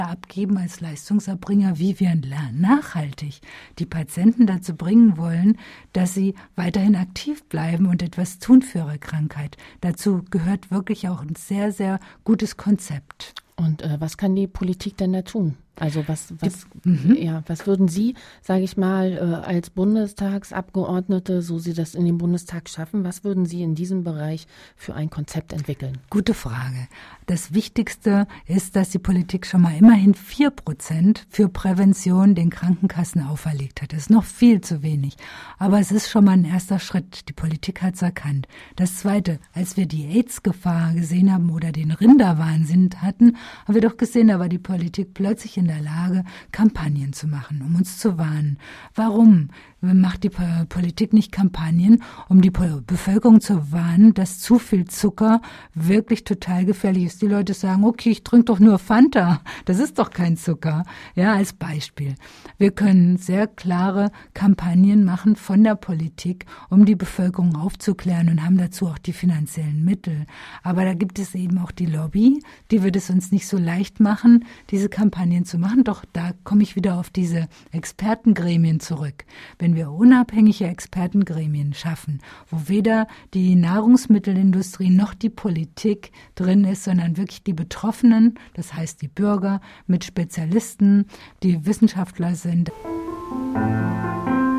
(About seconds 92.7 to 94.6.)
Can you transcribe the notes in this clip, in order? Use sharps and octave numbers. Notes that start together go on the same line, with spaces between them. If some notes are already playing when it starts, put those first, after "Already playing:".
Already playing: A4
E4
F4
C4
A2
F3
F4
C4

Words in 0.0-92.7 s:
abgeben als Leistungserbringer, wie wir nachhaltig die Patienten dazu bringen wollen, dass sie weiterhin aktiv bleiben und etwas tun für ihre Krankheit. Dazu gehört wirklich auch ein sehr, sehr gutes Konzept. Und äh, was kann die Politik denn da tun? Also was, was, mhm. ja, was würden Sie, sage ich mal, äh, als Bundestagsabgeordnete, so Sie das in dem Bundestag schaffen, was würden Sie in diesem Bereich für ein Konzept entwickeln? Gute Frage. Das Wichtigste ist, dass die Politik schon mal immerhin vier Prozent für Prävention den Krankenkassen auferlegt hat. Das ist noch viel zu wenig. Aber es ist schon mal ein erster Schritt. Die Politik hat es erkannt. Das Zweite, als wir die AIDS-Gefahr gesehen haben oder den Rinderwahnsinn hatten, haben wir doch gesehen, da war die Politik plötzlich in der Lage, Kampagnen zu machen, um uns zu warnen. Warum macht die Politik nicht Kampagnen, um die Bevölkerung zu warnen, dass zu viel Zucker wirklich total gefährlich ist? Die Leute sagen, okay, ich trinke doch nur Fanta. Das ist doch kein Zucker. Ja, als Beispiel. Wir können sehr klare Kampagnen machen von der Politik, um die Bevölkerung aufzuklären und haben dazu auch die finanziellen Mittel. Aber da gibt es eben auch die Lobby, die wird es uns nicht so leicht machen, diese Kampagnen zu machen. Doch da komme ich wieder auf diese Expertengremien zurück. Wenn wir unabhängige Expertengremien schaffen, wo weder die Nahrungsmittelindustrie noch die Politik drin ist, sondern wirklich die Betroffenen, das heißt die Bürger mit Spezialisten, die Wissenschaftler sind,